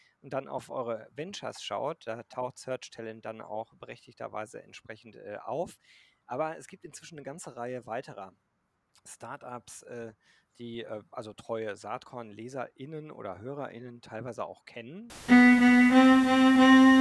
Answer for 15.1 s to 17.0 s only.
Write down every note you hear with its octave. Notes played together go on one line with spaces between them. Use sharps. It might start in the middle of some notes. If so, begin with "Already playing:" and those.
B3
B3
C4
C4
C4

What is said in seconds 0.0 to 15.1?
und dann auf eure Ventures schaut, da taucht Search Talent dann auch berechtigterweise entsprechend auf. Aber es gibt inzwischen eine ganze Reihe weiterer Startups, äh, die äh, also treue Saatkorn-LeserInnen oder HörerInnen teilweise auch kennen.